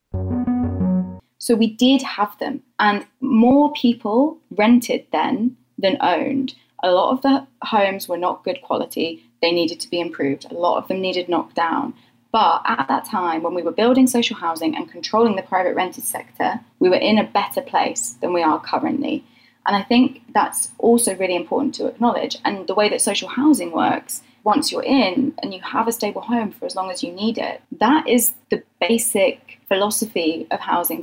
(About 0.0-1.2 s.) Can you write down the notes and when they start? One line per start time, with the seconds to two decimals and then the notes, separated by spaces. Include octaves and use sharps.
0.14 F#2
0.30 B3
0.47 B3
0.63 F#2
0.80 F#3